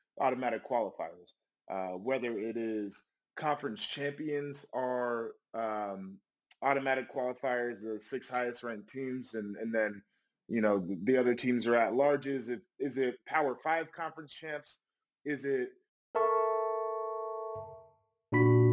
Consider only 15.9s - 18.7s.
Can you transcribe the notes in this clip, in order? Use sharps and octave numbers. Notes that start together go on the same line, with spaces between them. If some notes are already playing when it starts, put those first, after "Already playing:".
A4 A#4 E5 A5 C#6
A#2 D4 F#4 B5 B6